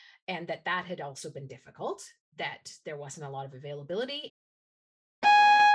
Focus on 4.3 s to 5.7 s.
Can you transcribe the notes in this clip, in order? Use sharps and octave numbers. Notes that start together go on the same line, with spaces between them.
G#5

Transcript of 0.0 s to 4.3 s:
and that that had also been difficult, that there wasn't a lot of availability.